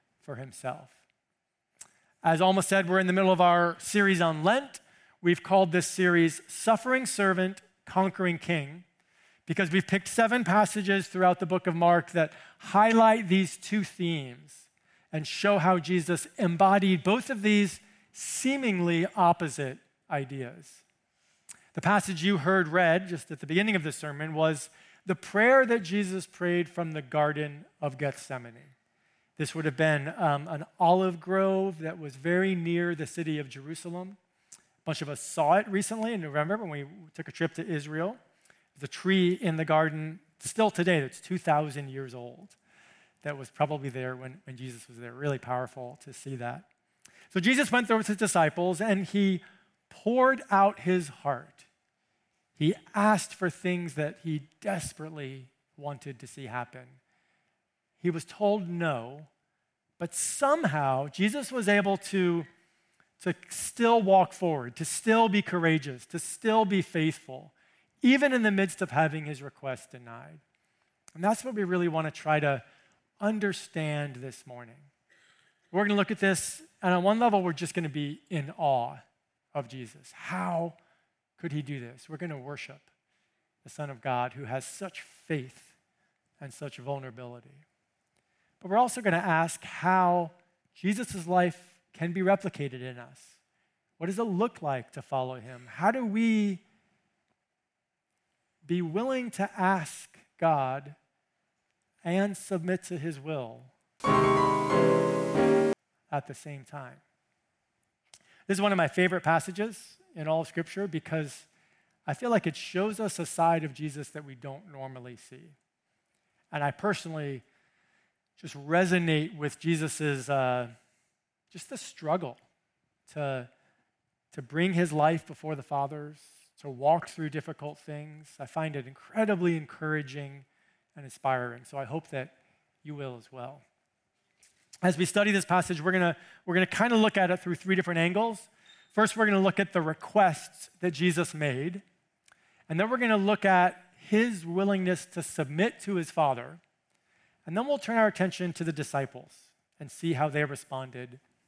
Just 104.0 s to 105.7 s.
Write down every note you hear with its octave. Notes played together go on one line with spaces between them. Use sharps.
C3 D#3 G#3 C4 C#6
C6
C#6
B5
C3 E3 G#3 C#4 C6
D#3 G3 A#3 C#4